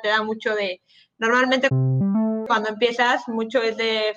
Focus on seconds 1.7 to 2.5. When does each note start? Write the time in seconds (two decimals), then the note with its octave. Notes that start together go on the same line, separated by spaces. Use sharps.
1.71 C3
2.01 G3
2.15 A3